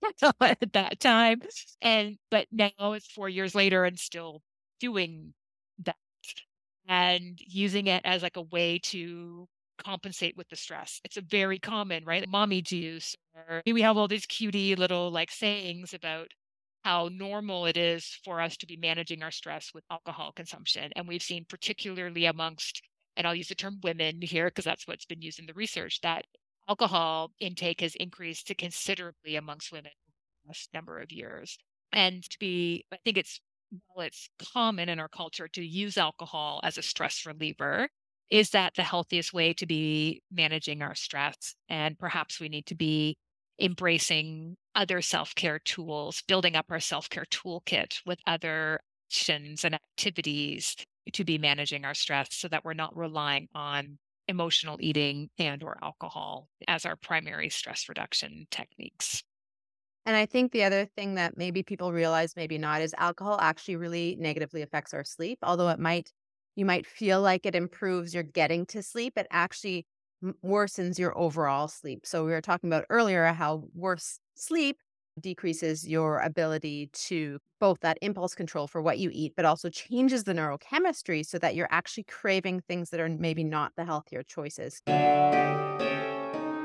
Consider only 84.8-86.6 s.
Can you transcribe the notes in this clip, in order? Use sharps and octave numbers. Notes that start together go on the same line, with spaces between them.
D3 F#3 D4 E5
G4 A4 D#5
C#4 A4 E5 G5
D#4